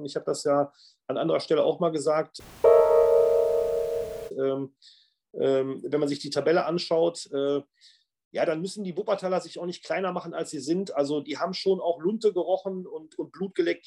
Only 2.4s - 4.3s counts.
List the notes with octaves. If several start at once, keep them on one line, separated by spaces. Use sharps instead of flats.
A4 A#4 C#5 D#5 E5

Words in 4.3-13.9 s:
Ähm, ähm, wenn man sich die Tabelle anschaut, äh, ja, dann müssen die Wuppertaler sich auch nicht kleiner machen, als sie sind. Also die haben schon auch Lunte gerochen und, und Blut geleckt.